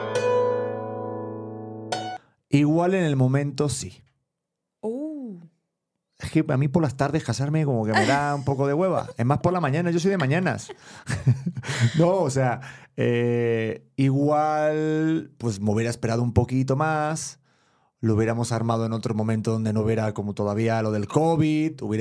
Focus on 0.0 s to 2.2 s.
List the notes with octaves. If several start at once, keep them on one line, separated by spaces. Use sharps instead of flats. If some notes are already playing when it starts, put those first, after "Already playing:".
Already playing: A2 G#3 B3
B4
F#5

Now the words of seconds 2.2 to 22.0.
Igual en el momento sí. Uh, Es que a mí por las tardes casarme como que me da un poco de hueva. Es más por la mañana, yo soy de mañanas. no, o sea, eh, igual pues me hubiera esperado un poquito más. Lo hubiéramos armado en otro momento donde no hubiera como todavía lo del COVID, hubiera